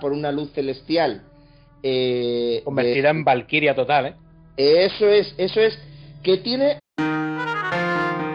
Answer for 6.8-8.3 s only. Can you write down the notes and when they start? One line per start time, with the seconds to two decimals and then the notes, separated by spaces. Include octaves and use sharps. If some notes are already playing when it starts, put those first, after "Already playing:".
6.98 D#3 D#4
7.38 B4
7.46 A#4
7.55 G#4
7.63 F#4
7.71 F3 F4
7.95 D#3
8.19 D#3